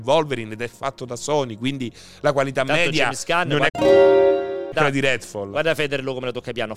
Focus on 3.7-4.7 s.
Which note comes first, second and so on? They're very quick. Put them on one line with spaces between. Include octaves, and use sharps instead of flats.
F5 D#4 C#5 G4 F4